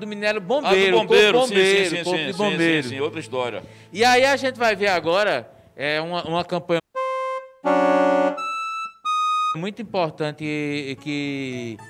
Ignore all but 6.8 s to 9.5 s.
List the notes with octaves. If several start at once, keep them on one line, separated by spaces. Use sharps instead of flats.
C5
F#3 C#4 D4
E6
D#6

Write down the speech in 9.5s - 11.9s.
muito importante que, que